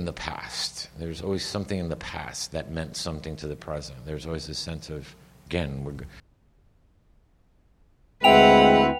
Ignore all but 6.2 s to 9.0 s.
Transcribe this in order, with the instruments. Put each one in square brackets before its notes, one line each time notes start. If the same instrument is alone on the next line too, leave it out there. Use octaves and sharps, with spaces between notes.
[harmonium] D2 C4 E4 [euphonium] G#3 [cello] B4 F#5 [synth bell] G5 F7